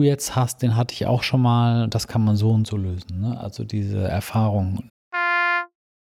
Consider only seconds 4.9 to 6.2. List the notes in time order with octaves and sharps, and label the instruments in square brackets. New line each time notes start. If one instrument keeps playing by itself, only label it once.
[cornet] F4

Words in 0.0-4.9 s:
jetzt hast, den hatte ich auch schon mal, das kann man so und so lösen. Ne? Also diese Erfahrung,